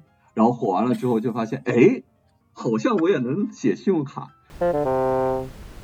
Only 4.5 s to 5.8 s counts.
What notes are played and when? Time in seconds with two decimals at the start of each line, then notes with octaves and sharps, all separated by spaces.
4.61 F3
4.73 D3
4.85 C3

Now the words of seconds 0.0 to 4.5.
然后火完了之后就发现，哎，好像我也能写信用卡。